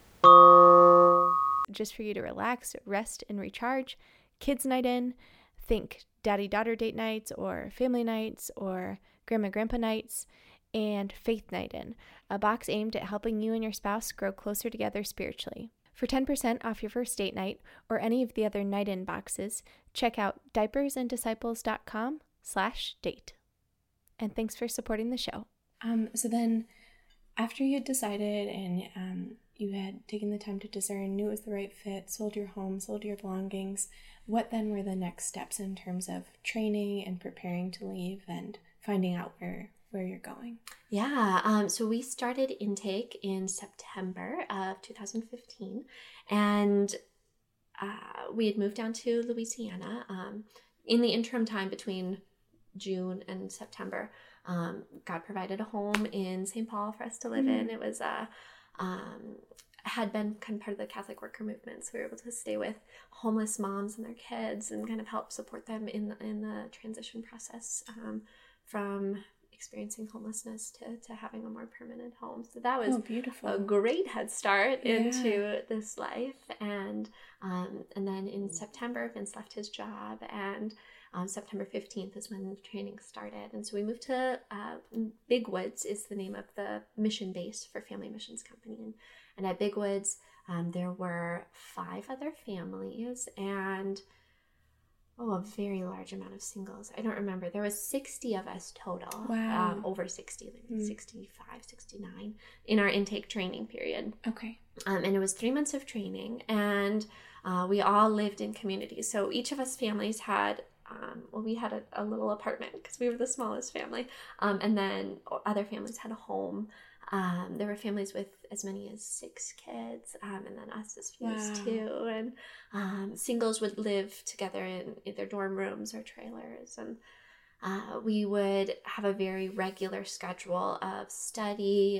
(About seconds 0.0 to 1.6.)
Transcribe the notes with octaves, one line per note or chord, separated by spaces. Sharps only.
F3 C#6 D#6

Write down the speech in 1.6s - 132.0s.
just for you to relax, rest, and recharge, kids' night in, think daddy daughter date nights, or family nights, or grandma grandpa nights, and faith night in, a box aimed at helping you and your spouse grow closer together spiritually. For 10% off your first date night or any of the other night in boxes, check out diapersanddisciples.com slash date. And thanks for supporting the show. Um, so then after you had decided and um, you had taken the time to discern, knew it was the right fit, sold your home, sold your belongings, what then were the next steps in terms of training and preparing to leave and finding out where where you're going? Yeah, um, so we started intake in September of 2015, and uh, we had moved down to Louisiana. Um, in the interim time between June and September, um, God provided a home in St. Paul for us to live in. It was uh, um, had been kind of part of the Catholic worker movement, so we were able to stay with homeless moms and their kids and kind of help support them in the, in the transition process um, from experiencing homelessness to, to having a more permanent home. So that was Oh, beautiful. a great head start into this life. And um, and then in September, Vince left his job, and um, September fifteenth is when the training started. And so we moved to uh, Big Woods is the name of the mission base for Family Missions Company, and and at Big Woods um, there were five other families and oh a very large amount of singles i don't remember there was 60 of us total Wow. um, over 60 like Mm. 65 69 in our intake training period Okay. um, and it was three months of training and uh, we all lived in communities so each of us families had um, well we had a, a little apartment because we were the smallest family um, and then other families had a home um, there were families with as many as six kids um, and then us as few as Wow. two and um, singles would live together in either dorm rooms or trailers and uh, we would have a very regular schedule of study